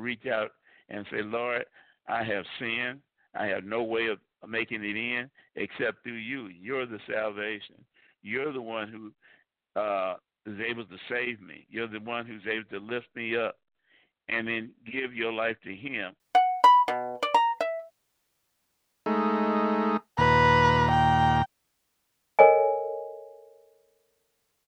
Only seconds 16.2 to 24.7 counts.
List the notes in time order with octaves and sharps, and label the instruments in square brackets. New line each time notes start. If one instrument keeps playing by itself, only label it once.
[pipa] F#5
B5
B2
D5
A#5
E5
[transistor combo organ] G#3 A3 D#4
[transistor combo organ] D#2 A#2 A#5 [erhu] B4
[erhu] G5
[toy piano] A4 A#4 C#5 D#5 G#5